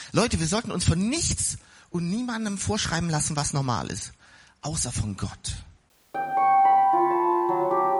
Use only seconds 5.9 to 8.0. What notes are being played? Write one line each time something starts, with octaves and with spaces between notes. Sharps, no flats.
G5
C#6
B5
F4
A5
F#3
G4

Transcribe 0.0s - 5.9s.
Leute, wir sollten uns von nichts und niemandem vorschreiben lassen, was normal ist, außer von Gott.